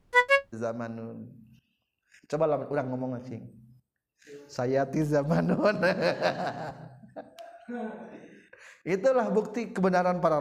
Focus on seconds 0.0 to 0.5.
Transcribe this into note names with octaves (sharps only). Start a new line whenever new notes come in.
B4
C#5